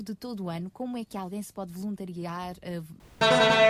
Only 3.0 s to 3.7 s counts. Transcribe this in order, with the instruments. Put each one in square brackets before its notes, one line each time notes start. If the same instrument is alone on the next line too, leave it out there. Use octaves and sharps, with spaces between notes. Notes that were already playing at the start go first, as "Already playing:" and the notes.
[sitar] A3
B3
A3
A3